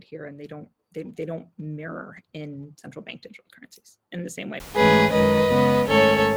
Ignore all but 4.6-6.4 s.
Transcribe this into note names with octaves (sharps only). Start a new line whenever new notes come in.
G#2 E3 A3 C#4 G#4 B4
F#2 D#3 G#3 B4 D#5
C#3 G#3 B3
G#2 D#3 A3 C#4 A4 C#5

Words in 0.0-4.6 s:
here, and they don't they, they don't mirror in central bank digital currencies in the same way